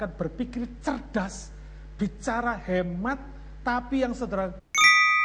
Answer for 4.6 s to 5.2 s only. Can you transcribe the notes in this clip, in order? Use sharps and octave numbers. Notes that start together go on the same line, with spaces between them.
D#6 B6 C#7 D7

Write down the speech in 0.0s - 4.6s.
akan berpikir cerdas, bicara hemat, tapi yang saudara